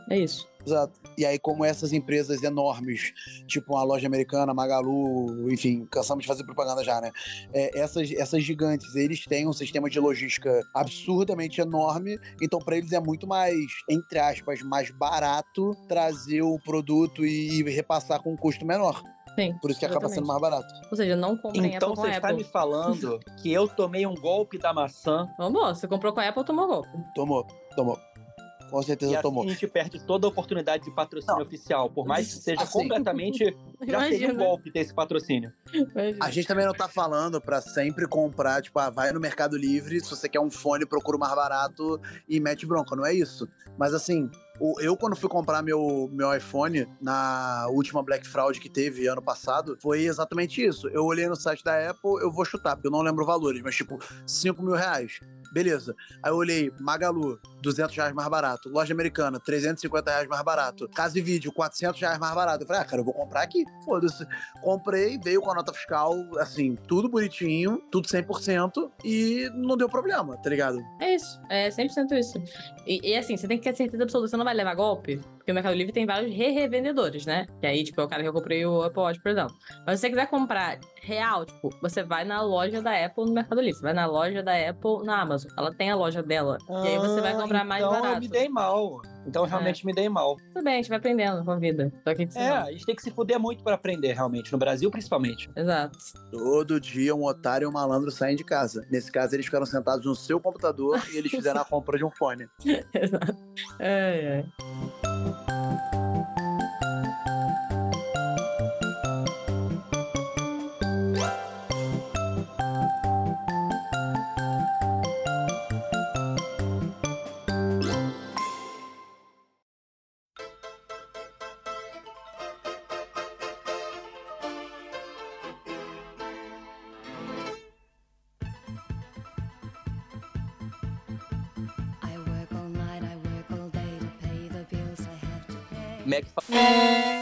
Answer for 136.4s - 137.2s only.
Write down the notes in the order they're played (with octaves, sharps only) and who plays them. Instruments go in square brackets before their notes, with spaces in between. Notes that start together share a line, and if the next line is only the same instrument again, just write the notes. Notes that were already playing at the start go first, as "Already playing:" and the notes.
[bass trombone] A#3 [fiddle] B3 F5